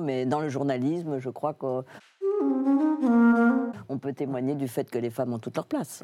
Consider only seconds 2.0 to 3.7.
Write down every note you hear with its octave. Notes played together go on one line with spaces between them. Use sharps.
G4
G#4
C#4
C4
C#4
D#4
C4
A#3
A#3
C4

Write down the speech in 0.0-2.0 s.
Mais dans le journalisme, je crois qu'on